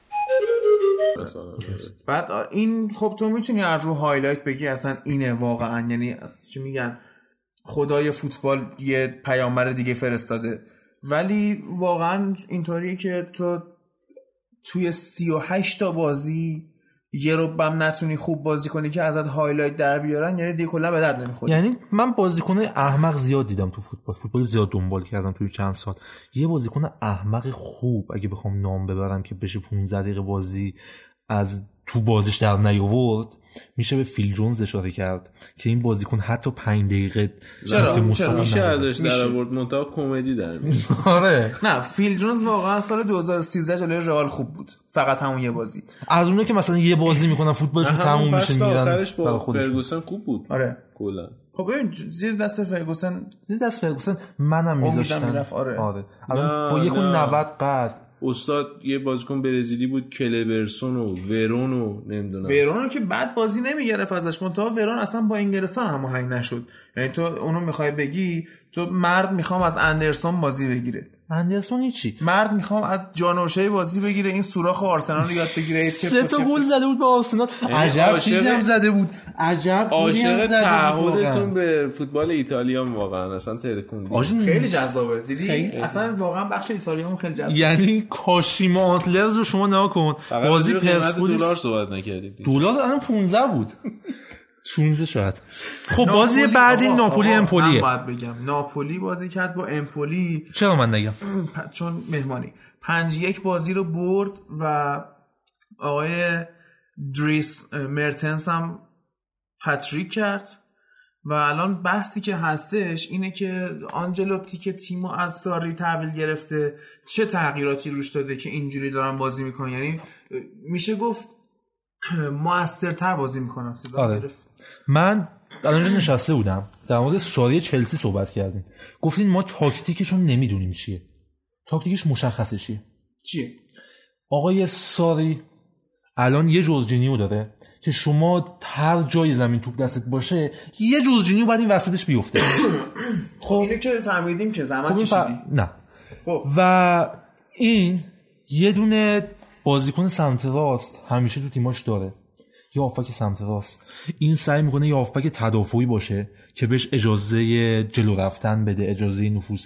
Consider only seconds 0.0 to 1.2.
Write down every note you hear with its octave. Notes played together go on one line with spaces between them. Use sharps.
G#5
C5
G#4
A#4
G#4
G4
D#5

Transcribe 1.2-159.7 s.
مثلا بعد این خب تو می‌تونی از رو highlight بگی اصلا اینه واقعا. یعنی چی میگن؟ خدای فوتبال یه پیامبر دیگه فرستاده. ولی واقعا اینطوریه که تو توی 38 تا بازی یه رو بم نتونی خوب بازی کنی که ازت highlight در بیارن یعنی دیگه کلا به درد نمی‌خوری یعنی من بازیکنای احمق زیاد دیدم تو فوتبال. فوتبال زیاد دنبال کردم توی چند سال. یه بازیکن احمق خوب اگه بخوام نام ببرم که بشه 15 دقیقه بازی از تو بازیش در نیاورد میشه به فیل جونز اشاره کرد که این بازیکن حتی 5 دقیقه چرا؟ چرا؟ میشه. ازش در آورد؟ منتها کمدی در میاد. آره. نه فیل جونز واقعا سال 2013 جلوی رئال خوب بود. فقط همون یه بازی. از اونها که مثلا یه بازی می‌کنن فوتبالشون تموم میشه میرن آخرش برای با خودشون. فرگوسن خوب بود. آره. کلا. خب ببین زیر دست فرگوسن زیر دست فرگوسن منم میذاشتم. آره. آره. الان با یک و نه. 90 قد استاد یه بازیکن برزیلی بود کلبرسون و ورون و نمی‌دونم. ورون رو که بعد بازی نمی‌گرفت ازش منتها ورون اصلا با انگلستان هماهنگ نشد. یعنی تو اونو می‌خوای بگی تو مرد می‌خوام از اندرسون بازی بگیره. اندرسون چی؟ مرد می‌خوام از جانوشه بازی بگیره این سوراخ آرسنال رو یاد بگیره سه تا گل زده بود به آرسنال. عجب چیزی هم زده بود. عجب عاشق تعهدتون به فوتبال ایتالیا واقعا اصلا ترکوندی. خیلی جذابه. دیدی؟ خیلی. اصلا واقعا بخش ایتالیا هم خیلی جذابه. یعنی کاشیما آنتلرز رو شما نگاه کن. بازی پرسپولیس دلار صحبت نکردید دلار الان 15 بود. 16 شاید. خب بازی بعدی ناپولی امپولیه. باید بگم. ناپولی بازی کرد با امپولی. چرا من نگم؟ چون مهمانی. پنج یک بازی رو برد و آقای دریس مرتنس هم پتریک کرد. و الان بحثی که هستش اینه که آنجلوتی که تیمو از ساری تحویل گرفته چه تغییراتی روش داده که اینجوری دارن بازی می‌کنن؟ یعنی میشه گفت موثرتر بازی می‌کنن آره. من الان نشسته بودم در مورد ساری چلسی صحبت کردیم. گفتین ما تاکتیکشون نمی‌دونیم چیه. تاکتیکش مشخصه چیه. چیه؟ آقای ساری الان یه جورجینیو داره که شما هر جای زمین توپ دستت باشه یه جورجینیو باید این وسطش بیفته. خب. اینو که فهمیدیم که زمان کشیدی نه. خب. و این یه دونه بازیکن سمت راست همیشه تو تیماش داره. یه آفبک سمت راست. این سعی می‌کنه یه آفبک تدافعی باشه که بهش اجازه جلو رفتن بده اجازه نفوذ